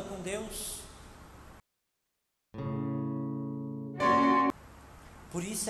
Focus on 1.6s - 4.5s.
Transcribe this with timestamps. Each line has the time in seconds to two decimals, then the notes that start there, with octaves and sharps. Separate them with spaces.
2.54 A2 C#3
4.00 A#2 A#3 C#4 F#4 C#5 D5 C6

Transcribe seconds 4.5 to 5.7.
Por isso